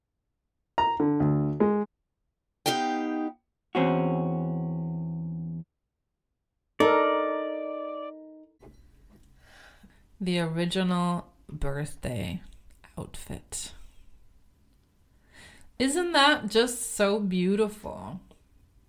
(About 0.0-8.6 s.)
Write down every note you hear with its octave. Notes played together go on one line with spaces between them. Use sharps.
A#5
D3
D2
G#3
B3 D#4 G4 F5 G5
E2 C4 C#4 F#4
D#4 A4 A#4 D5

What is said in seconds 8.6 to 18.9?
the original birthday outfit. Isn't that just so beautiful?